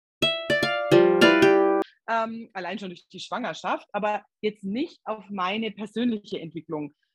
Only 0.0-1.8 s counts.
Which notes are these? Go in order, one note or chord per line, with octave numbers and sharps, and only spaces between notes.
E5
D5
F5
F3 G3
E4 B4 D5 F5
G4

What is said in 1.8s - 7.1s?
Ähm, allein schon durch die Schwangerschaft, aber jetzt nicht auf meine persönliche Entwicklung